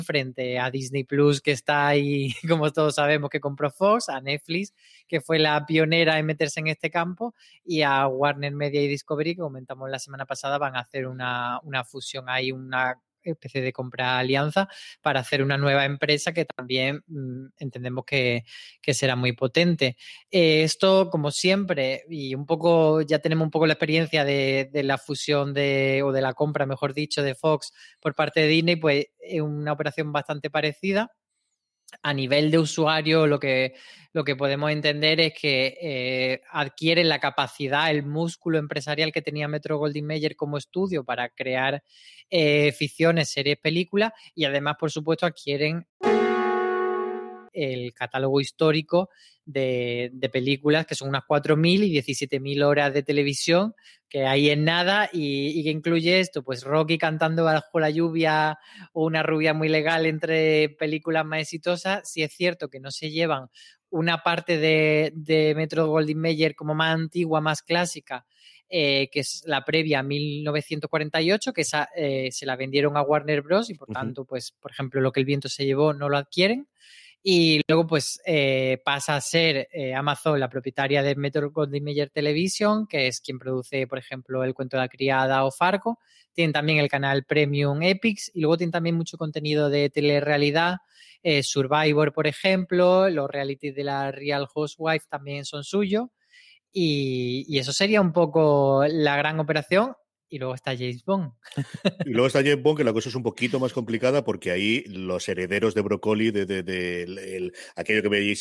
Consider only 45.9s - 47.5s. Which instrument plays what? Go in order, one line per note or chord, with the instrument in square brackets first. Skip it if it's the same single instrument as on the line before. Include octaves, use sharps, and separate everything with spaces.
[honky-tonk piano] A3 A#3 G#4 [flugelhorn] F#4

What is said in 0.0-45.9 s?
frente a Disney Plus, que está ahí, como todos sabemos, que compró Fox, a Netflix, que fue la pionera en meterse en este campo, y a Warner Media y Discovery, que comentamos la semana pasada, van a hacer una, una fusión ahí, una especie de compra alianza para hacer una nueva empresa que también mm, entendemos que, será muy potente. Eh, esto, como siempre, y un poco, ya tenemos un poco la experiencia de, de, la fusión de, o de la compra, mejor dicho, de Fox por parte de Disney, pues es una operación bastante parecida a nivel de usuario, lo que, lo que podemos entender es que eh, adquieren la capacidad, el músculo empresarial que tenía Metro Goldwyn Mayer como estudio para crear eh, ficciones, series, películas y además, por supuesto, adquieren